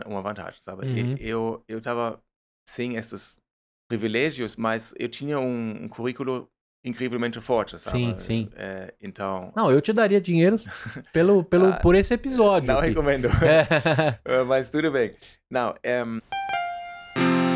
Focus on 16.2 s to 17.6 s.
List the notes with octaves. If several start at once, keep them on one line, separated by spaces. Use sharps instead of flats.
G5
G5
F5
C3 F3 C4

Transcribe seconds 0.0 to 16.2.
uma vantagem, sabe? Uhum. eu eu estava sem esses privilégios, mas eu tinha um, um currículo incrivelmente forte, sabe? Sim, sim. É, então Não, eu te daria dinheiro pelo, pelo, Ah, por esse episódio. não aqui. recomendo. É. Uh, mas tudo bem. Não,